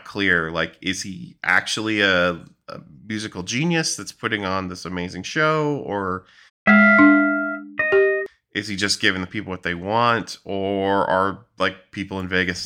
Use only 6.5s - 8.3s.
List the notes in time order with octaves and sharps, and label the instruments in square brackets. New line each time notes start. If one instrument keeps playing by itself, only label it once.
[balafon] G#3 [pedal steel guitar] E5 F5
[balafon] D4
[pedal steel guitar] D#5
[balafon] G4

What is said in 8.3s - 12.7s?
is he just giving the people what they want, or are like people in Vegas